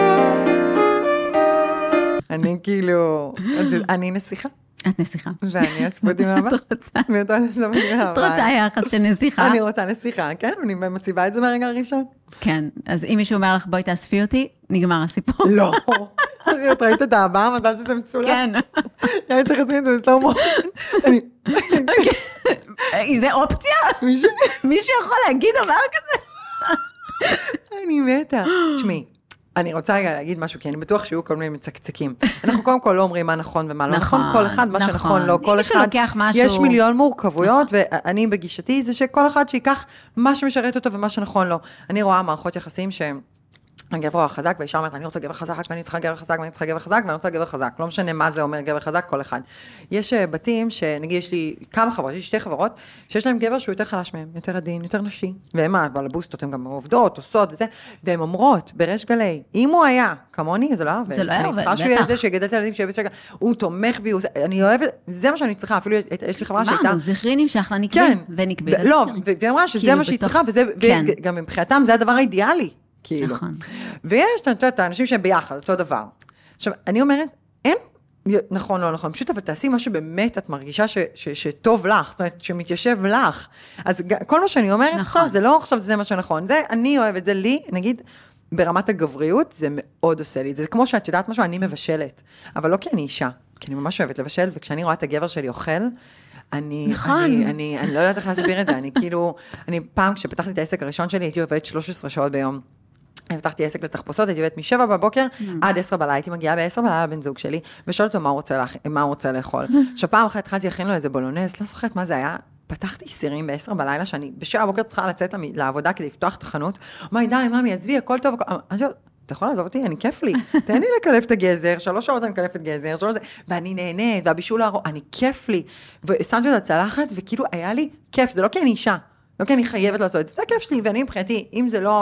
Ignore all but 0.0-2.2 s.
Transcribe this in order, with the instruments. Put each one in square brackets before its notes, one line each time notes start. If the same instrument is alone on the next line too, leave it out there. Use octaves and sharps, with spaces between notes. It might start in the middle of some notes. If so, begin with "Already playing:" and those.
Already playing: [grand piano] F3 A#3 D4 [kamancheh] G4
[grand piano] C4 D#4
D4 F4
[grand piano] D4 F4 [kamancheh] G#4
[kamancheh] D5
[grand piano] D#4 G4 [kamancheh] D#5
[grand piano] D4 F4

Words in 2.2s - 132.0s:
אני כאילו, אני נסיכה, את נסיכה. ואני אותי מהבית. את רוצה? ואתה אאסוף אותי את רוצה. יחס של נסיכה? אני רוצה נסיכה, כן? אני מציבה את זה מהרגע הראשון. כן, אז אם מישהו אומר לך, בואי תאספי אותי, נגמר הסיפור. לא. את ראית את הבאה, מזל שזה מצולם. כן. אני צריך לשים את זה בסלואו מושן. אה, זה אופציה? מישהו יכול להגיד דבר כזה? אני מתה. תשמעי, אני רוצה רגע להגיד משהו, כי אני בטוח שיהיו כל מיני מצקצקים. אנחנו קודם כל לא אומרים מה נכון ומה לא נכון, נכון, כל אחד, מה נכון. שנכון לא, כל אחד, יש מיליון מורכבויות, ואני בגישתי זה שכל אחד שיקח מה שמשרת אותו ומה שנכון לו. אני רואה מערכות יחסים שהם... הגבר הוא החזק, והאישה אומרת, אני רוצה גבר חזק, ואני צריכה גבר חזק, ואני צריכה גבר חזק, ואני רוצה גבר חזק. לא משנה מה זה אומר גבר חזק, כל אחד. יש אה, בתים, שנגיד יש לי כמה חברות, יש לי שתי חברות, שיש להם גבר שהוא יותר חלש מהם, יותר עדין, יותר נשי. והן מה, אבל הבוסטות הן גם עובדות, עושות וזה, והן אומרות, בריש גלי, אם הוא היה כמוני, זה לא היה עובד. זה לא היה אני עובד, צריכה שהוא יהיה בטח. זה שיגדל את הילדים, שיהיה בסדר, הוא תומך בי, אני אוהבת, זה מה שאני צריכה, אפילו יש לי חברה שהייתה... אמרנו, זכרי נמשך לנקבי, ונקבי. ו- אז לא. ו- והיא אמרה שזה מה שהיא בתוך- צריכה, וזה. וגם מבחינתם זה הדבר האידיאלי, כאילו. נכון. ויש, את יודעת, האנשים שהם ביחד, אותו דבר. עכשיו, אני אומרת, אין נכון, לא נכון, פשוט אבל תעשי מה שבאמת את מרגישה ש, ש, שטוב לך, זאת אומרת, שמתיישב לך. אז כל מה שאני אומרת נכון. עכשיו, זה לא עכשיו זה מה שנכון, זה, אני אוהבת, זה לי, נגיד, ברמת הגבריות, זה מאוד עושה לי. זה כמו שאת יודעת משהו, אני מבשלת, אבל לא כי אני אישה, כי אני ממש אוהבת לבשל, וכשאני רואה את הגבר שלי אוכל, אני, נכון. אני, אני, אני לא יודעת איך להסביר את זה, אני כאילו, אני פעם, כשפתחתי את העסק הראשון שלי, הייתי עובדת 13 שעות ביום. אני פתחתי עסק לתחפושות, הייתי עובדת משבע בבוקר עד עשר בלילה, הייתי מגיעה בעשר בלילה לבן זוג שלי, ושואלת אותו מה הוא רוצה. מה הוא רוצה לאכול. עכשיו פעם אחת התחלתי להכין לו איזה בולונז, לא זוכרת מה זה היה, פתחתי סירים בעשר בלילה, שאני בשבע בבוקר צריכה לצאת לעבודה כדי לפתוח את החנות, הוא אמר לי, די, ממי, עזבי, הכל טוב, הכל... אני אומרת, אתה יכול לעזוב אותי? אני כיף לי. תן לי לקלף את הגזר, שלוש שעות אני מקלפת גזר, שלוש זה, ואני נהנית, והבישול הארוך, אני כיף לי. ושמתי אותה צלחת, וכאילו היה לי כיף, זה לא כי אני אישה. לא כי אני חייבת לעשות את זה, זה הכיף שלי, ואני מבחינתי, אם זה לא